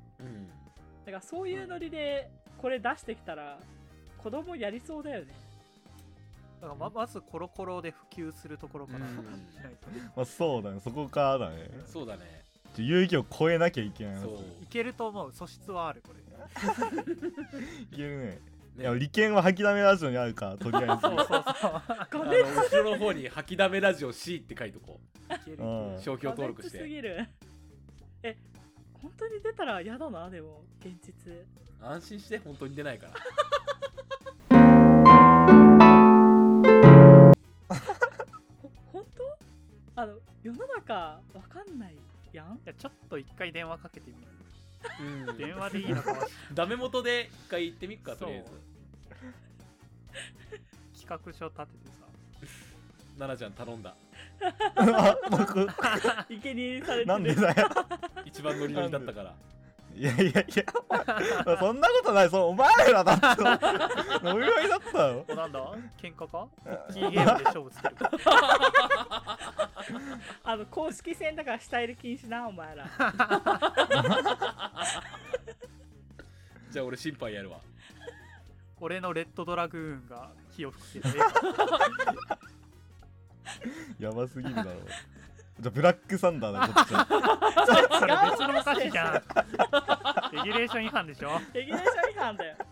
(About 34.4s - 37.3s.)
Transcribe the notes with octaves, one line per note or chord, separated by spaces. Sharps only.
D#2 C4
E2 C6
A3 D4 F#4
E5 A5 B5 C#6 D#6
A4 C5
C#3 F3 E4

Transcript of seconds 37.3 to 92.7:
ほ本当あの世の中わかんないやん？いやちょっと一回電話かけてみる。うん。電話でいいのかもしダメ元で一回行ってみっかとりあえず企画書立ててさ。奈々ちゃん頼んだ。あ 僕生贄にされてる。なんでだよ。一番ノリノリだったから。いやいやいや。そんなことない。そうお前らだって。ノリノリだったよおなんだ？喧嘩か？キーゲームで勝負つけるか。あの公式戦だから下入れ禁止なお前ら。じゃあ俺審判やるわ俺のレッドドラグーンが火を吹くけどやばすぎるだろ。じゃあブラックサンダーだこっちはそれ別のお菓子じゃんレギュレーション違反でしょ。レギュレーション違反だよ。